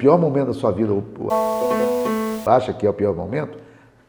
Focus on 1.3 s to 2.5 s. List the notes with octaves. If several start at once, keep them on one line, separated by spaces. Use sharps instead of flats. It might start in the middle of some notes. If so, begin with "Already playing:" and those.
Already playing: A3 B4 E5 A5 C#6
B3
A3
B3
A3